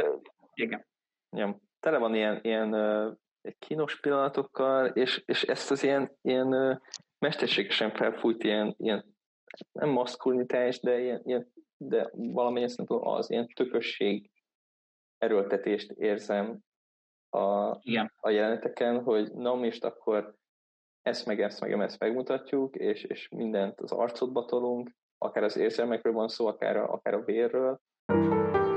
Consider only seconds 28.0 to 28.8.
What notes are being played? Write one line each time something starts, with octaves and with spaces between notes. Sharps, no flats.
G2 E3 A#4
A4
G4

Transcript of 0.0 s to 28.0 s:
Uh, igen. Ja, tele van ilyen, ilyen kínos pillanatokkal, és, és ezt az ilyen, ilyen mesterségesen felfújt ilyen, ilyen nem maszkulinitás, de, ilyen, ilyen, de valamilyen szempontból az ilyen tökösség erőltetést érzem a, Igen. a jeleneteken, hogy na most akkor ezt meg ezt meg ezt megmutatjuk, és, és mindent az arcodba tolunk, akár az érzelmekről van szó, akár a, akár a vérről,